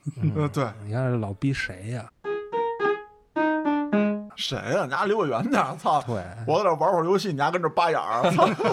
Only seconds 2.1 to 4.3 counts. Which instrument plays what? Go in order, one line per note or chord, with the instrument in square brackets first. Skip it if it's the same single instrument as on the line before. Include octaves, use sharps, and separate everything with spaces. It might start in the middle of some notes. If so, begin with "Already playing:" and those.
[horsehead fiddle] G#4
A#4
G#4
D#4
D4
G#3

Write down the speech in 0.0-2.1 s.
嗯，对，你看这老逼谁呀？